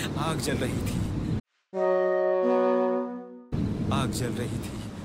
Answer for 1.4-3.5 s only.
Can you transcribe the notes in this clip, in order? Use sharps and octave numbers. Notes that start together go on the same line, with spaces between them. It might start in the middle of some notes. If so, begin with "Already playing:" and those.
F#3 D#5
B3